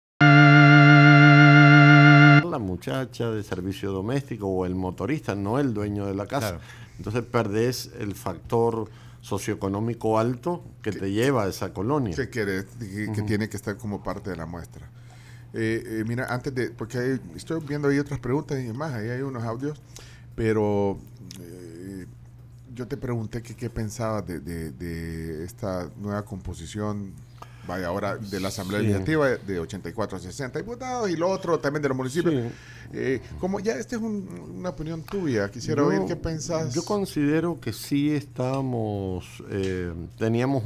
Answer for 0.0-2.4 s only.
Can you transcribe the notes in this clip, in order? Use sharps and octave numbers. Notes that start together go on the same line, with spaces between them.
D3 F5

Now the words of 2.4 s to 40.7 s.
la muchacha de servicio doméstico o el motorista, no el dueño de la casa. Claro. Entonces perdés el factor socioeconómico alto que te lleva a esa colonia. que, quiere- que- que tiene que estar como parte de la muestra. Eh, eh, mira, antes de, porque hay- estoy viendo ahí otras preguntas y más, ahí hay unos audios, pero eh, yo te pregunté que qué pensabas de, de- de esta nueva composición, vaya ahora, de la Asamblea Sí. Legislativa de 84 a 60 diputados y lo otro también de los municipios. Eh, como ya esta es un- una opinión tuya, quisiera Yo- oír qué pensás. Yo considero que sí estábamos, eh, teníamos